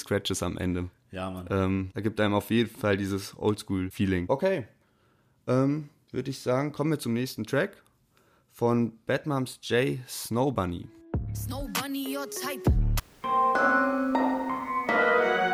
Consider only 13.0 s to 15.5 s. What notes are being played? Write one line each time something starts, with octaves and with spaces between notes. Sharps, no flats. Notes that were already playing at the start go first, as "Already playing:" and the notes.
A#3 C5 G5 C6
C4 C#4 D6 E6 F#6
A#5
B3 C6
A#3 E4 B4 D#5 F6 B6
F#3 F#5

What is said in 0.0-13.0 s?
Scratches am Ende. Ja, Mann. Ähm, da gibt einem auf jeden Fall dieses Oldschool-Feeling. Okay. Ähm, Würde ich sagen, kommen wir zum nächsten Track von Bad Moms J Snow Bunny. Snow Bunny, your type.